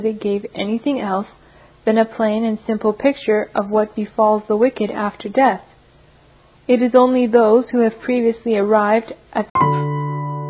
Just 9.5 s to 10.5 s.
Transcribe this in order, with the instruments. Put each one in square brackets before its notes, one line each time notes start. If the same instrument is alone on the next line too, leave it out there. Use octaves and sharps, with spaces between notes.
[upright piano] C6
D3 B5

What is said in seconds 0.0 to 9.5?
it gave anything else than a plain and simple picture of what befalls the wicked after death. It is only those who have previously arrived at